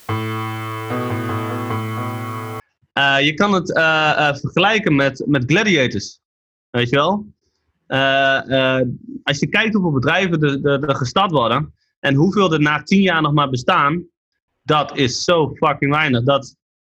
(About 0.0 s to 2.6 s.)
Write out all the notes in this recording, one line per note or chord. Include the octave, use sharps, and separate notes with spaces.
A2
B2
A2
A2
B2
A2
B2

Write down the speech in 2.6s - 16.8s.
Eh, je kan het eh, eh, vergelijken met, met gladiators. Weet je wel? Als je kijkt hoeveel bedrijven er gestart worden. En hoeveel er na tien jaar nog maar bestaan. Dat is zo fucking weinig. Dat,